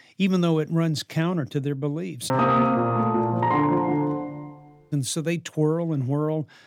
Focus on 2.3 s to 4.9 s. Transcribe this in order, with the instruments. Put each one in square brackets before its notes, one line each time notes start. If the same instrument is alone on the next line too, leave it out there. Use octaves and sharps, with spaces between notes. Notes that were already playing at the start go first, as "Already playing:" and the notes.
Already playing: [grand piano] C3
A#3 D#6
A#3
A#2
A3
A#2
F3
A#5
D3 C6
F3
D3